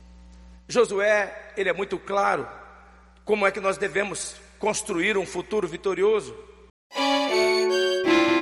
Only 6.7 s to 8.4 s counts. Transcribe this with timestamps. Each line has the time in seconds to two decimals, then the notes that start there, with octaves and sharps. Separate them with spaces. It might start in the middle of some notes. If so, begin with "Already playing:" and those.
6.94 C#4 D5 B5
7.30 A3 F#4 C#7
7.69 C#5 G6
8.05 C4 D4 E4 F4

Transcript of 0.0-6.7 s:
Josué, ele é muito claro como é que nós devemos construir um futuro vitorioso.